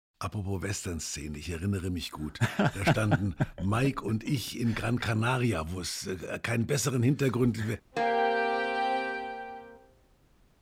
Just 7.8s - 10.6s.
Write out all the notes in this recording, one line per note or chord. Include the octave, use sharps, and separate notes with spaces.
A#3 C4 G4 G5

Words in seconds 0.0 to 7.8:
Apropos Western-Szene, ich erinnere mich gut. Da standen Mike und ich in Gran Canaria, wo es äh, keinen besseren Hintergrund,